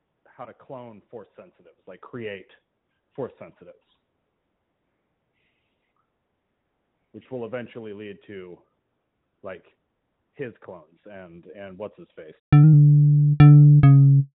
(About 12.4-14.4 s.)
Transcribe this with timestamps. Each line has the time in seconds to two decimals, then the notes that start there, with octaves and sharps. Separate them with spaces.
12.53 D3
12.64 D#3
12.73 D3
13.40 D3
13.83 C#3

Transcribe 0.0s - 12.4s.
how to clone force sensitives, like create force sensitives. Which will eventually lead to like his clones and and what's his face?